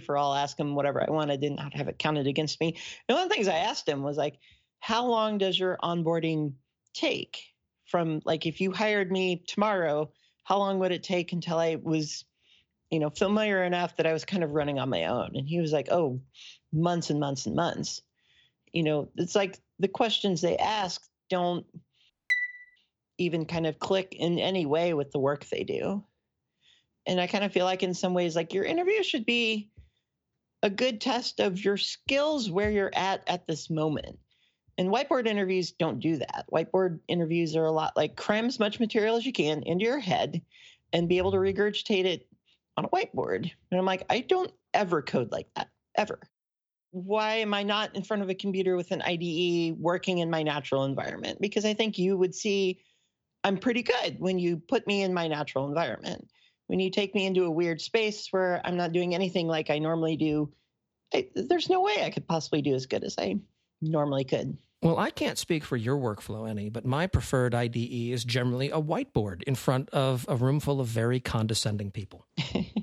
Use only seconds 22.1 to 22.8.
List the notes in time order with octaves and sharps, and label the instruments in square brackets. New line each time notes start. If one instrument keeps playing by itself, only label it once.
[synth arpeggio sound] B6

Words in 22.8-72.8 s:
even kind of click in any way with the work they do and I kind of feel like in some ways, like your interview should be a good test of your skills where you're at at this moment. And whiteboard interviews don't do that. Whiteboard interviews are a lot like cram as much material as you can into your head and be able to regurgitate it on a whiteboard. And I'm like, I don't ever code like that, ever. Why am I not in front of a computer with an IDE working in my natural environment? Because I think you would see I'm pretty good when you put me in my natural environment when you take me into a weird space where I'm not doing anything like I normally do, I, there's no way I could possibly do as good as I normally could. Well, I can't speak for your workflow any, but my preferred IDE is generally a whiteboard in front of a room full of very condescending people.